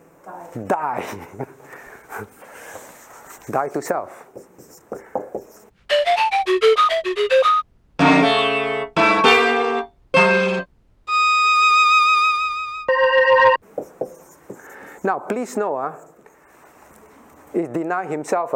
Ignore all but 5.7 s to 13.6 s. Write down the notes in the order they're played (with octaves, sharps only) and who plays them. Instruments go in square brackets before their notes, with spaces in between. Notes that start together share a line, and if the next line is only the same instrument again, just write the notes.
[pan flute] D5
F5
A5
G5
F#4
A4
D#6
E5
F#4
G#4
C5
D#6
[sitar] F2 D3 A#3
C#3 A3
G2 A3 E4
A#3 G4 A4
F#3 C5
[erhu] D#6
[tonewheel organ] C5 A#5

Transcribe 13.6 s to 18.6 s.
Now, please know, uh, is deny himself.